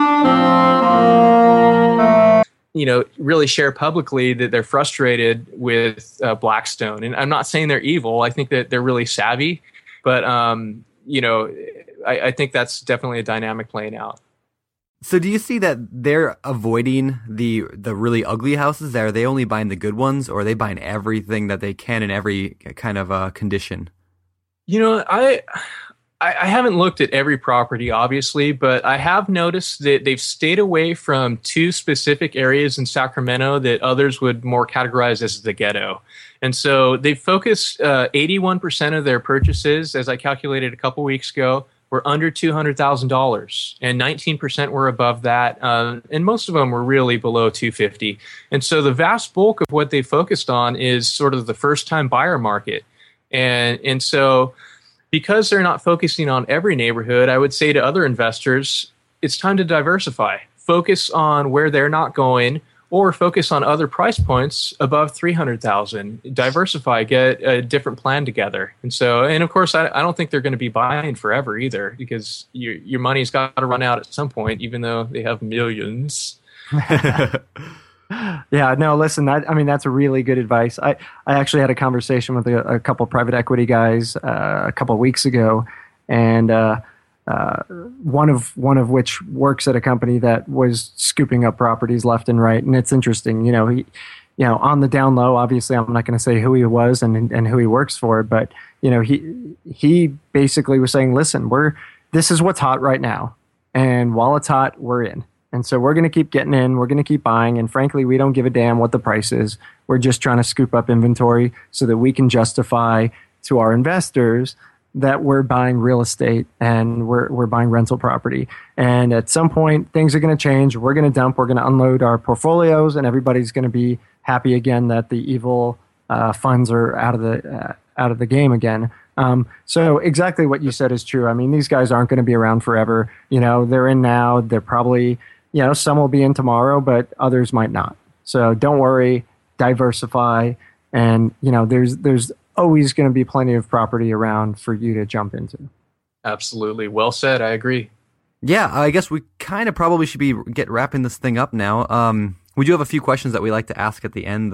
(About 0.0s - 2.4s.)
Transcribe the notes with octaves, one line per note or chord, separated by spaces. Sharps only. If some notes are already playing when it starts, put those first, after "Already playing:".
Already playing: D4
A2 F3 C4
A2 F3 A#3
A#2 F3
A#2 F3 A3